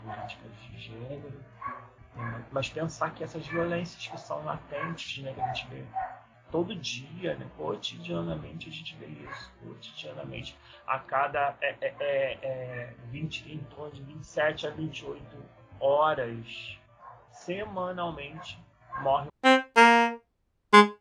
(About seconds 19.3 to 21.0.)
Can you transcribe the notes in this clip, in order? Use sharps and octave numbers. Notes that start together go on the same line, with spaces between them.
C4
A#3
G#3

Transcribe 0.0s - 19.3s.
políticas de gênero. Mas pensar que essas violências que são latentes, né, que a gente vê todo dia, né, cotidianamente a gente vê isso, cotidianamente. A cada é, é, é, é 20, em torno de 27 a 28 horas, semanalmente, morre